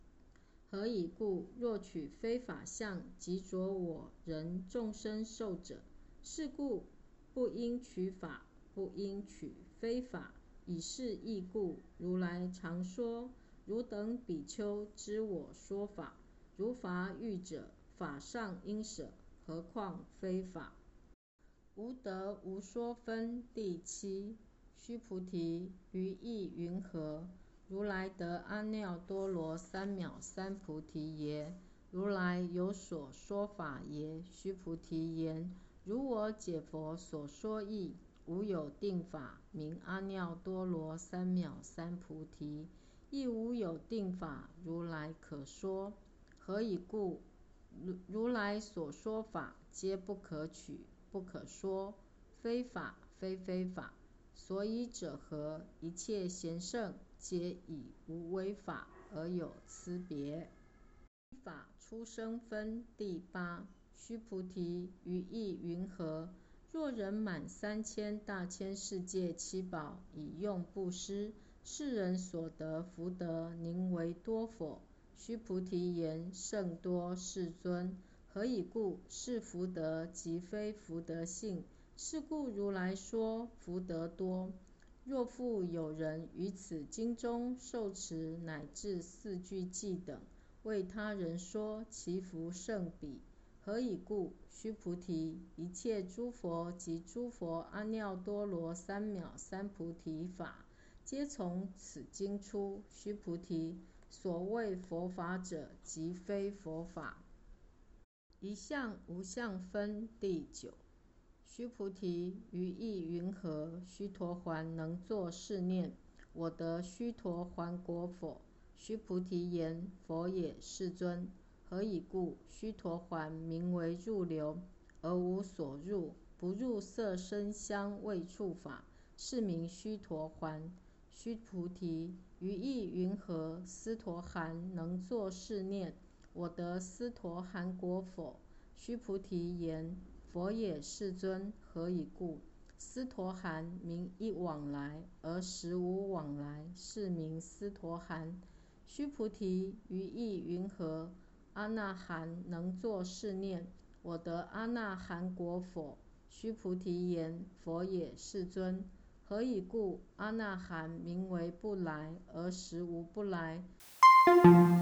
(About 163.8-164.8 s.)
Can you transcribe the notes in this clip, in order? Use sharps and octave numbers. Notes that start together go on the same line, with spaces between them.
C6
F4
F3